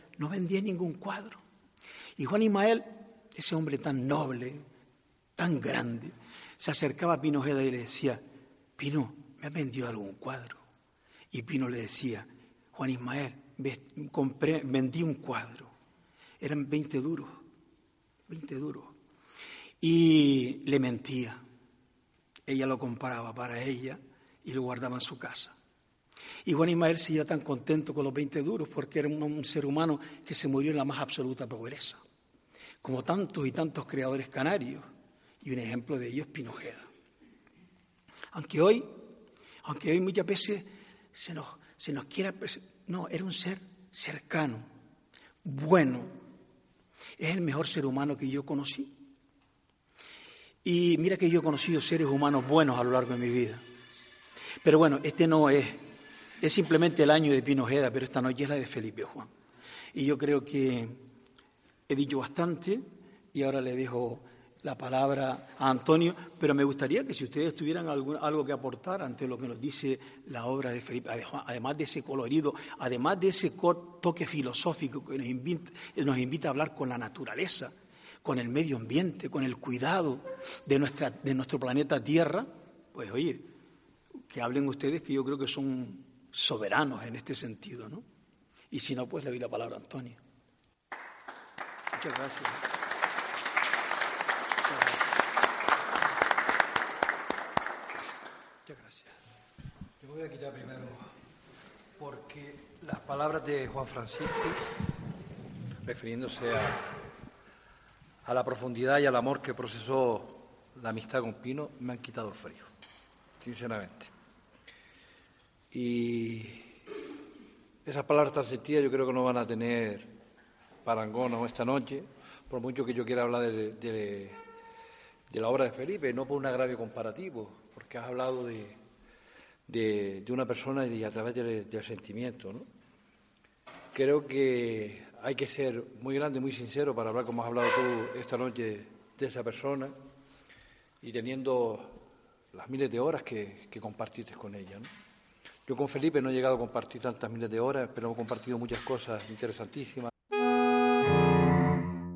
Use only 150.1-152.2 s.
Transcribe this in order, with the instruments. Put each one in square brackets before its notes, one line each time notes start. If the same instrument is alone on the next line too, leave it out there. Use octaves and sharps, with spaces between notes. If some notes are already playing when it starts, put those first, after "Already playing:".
[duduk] B3 [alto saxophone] G#4
[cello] F2 [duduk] D3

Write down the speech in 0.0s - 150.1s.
no vendía ningún cuadro. Y Juan Ismael, ese hombre tan noble, tan grande, se acercaba a Pino Ojeda y le decía, Pino, ¿me has vendido algún cuadro? Y Pino le decía, Juan Ismael, compré, vendí un cuadro. Eran 20 duros, 20 duros. Y le mentía. Ella lo compraba para ella y lo guardaba en su casa. Y Juan Ismael iba tan contento con los 20 duros porque era un, ser humano que se murió en la más absoluta pobreza, como tantos y tantos creadores canarios, y un ejemplo de ellos Pinojeda. Aunque hoy, aunque hoy muchas veces se nos, se nos quiera... No, era un ser cercano, bueno. Es el mejor ser humano que yo conocí. Y mira que yo he conocido seres humanos buenos a lo largo de mi vida. Pero bueno, este no es, es simplemente el año de Pinojeda, pero esta noche es la de Felipe Juan. Y yo creo que he dicho bastante y ahora le dejo la palabra a Antonio, pero me gustaría que si ustedes tuvieran algo que aportar ante lo que nos dice la obra de Felipe, además de ese colorido, además de ese toque filosófico que nos invita, a hablar con la naturaleza, con el medio ambiente, con el cuidado de, de nuestro planeta Tierra, pues oye, que hablen ustedes que yo creo que son soberanos en este sentido, ¿no? Y si no, pues le doy la palabra a Antonio. Muchas gracias. Muchas gracias. Yo voy a quitar primero, porque las palabras de Juan Francisco, refiriéndose a, a la profundidad y al amor que procesó la amistad con Pino, me han quitado el frío, sinceramente. Y esas palabras tan sentidas yo creo que no van a tener parangón esta noche, por mucho que yo quiera hablar de, la obra de Felipe, no por un agravio comparativo, porque has hablado de, una persona y a través del, sentimiento. ¿no? Creo que hay que ser muy grande, muy sincero para hablar como has hablado tú esta noche de esa persona y teniendo las miles de horas que, que compartiste con ella. ¿no? Yo con Felipe no he llegado a compartir tantas miles de horas, pero hemos compartido muchas cosas interesantísimas.